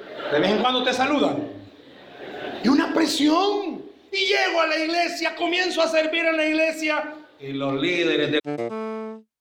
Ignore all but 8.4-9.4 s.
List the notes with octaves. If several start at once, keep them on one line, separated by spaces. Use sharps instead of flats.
D3
A#2
A3